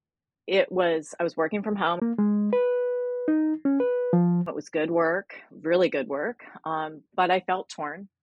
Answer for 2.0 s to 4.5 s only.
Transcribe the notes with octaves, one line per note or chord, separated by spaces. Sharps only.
A#3
G#3
B4
D#4
C#4
B4
F3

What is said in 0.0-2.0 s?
it was I was working from home.